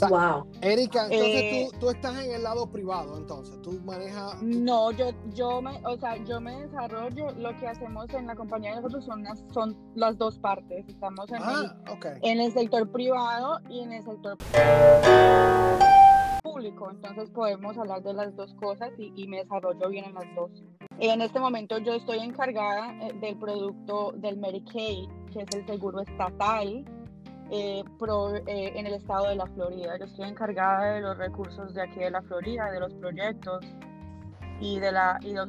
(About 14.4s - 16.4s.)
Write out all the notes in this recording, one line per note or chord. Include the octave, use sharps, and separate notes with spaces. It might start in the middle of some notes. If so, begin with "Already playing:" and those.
A#2 D3
A2 D#3 F#4
G5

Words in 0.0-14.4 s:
sea, Wow. Erika, entonces Eh, tú, tú estás en el lado privado, entonces tú manejas. tú- No, yo, yo me, o sea, yo me desarrollo, lo que hacemos en la compañía de nosotros son las, son las dos partes. Estamos en, Ah, el, en el sector privado y en el sector